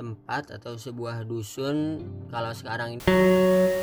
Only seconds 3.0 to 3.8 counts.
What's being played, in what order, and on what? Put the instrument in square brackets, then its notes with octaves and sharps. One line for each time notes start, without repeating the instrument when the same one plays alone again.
[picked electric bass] F#3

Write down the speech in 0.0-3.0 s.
tempat atau sebuah dusun kalau sekarang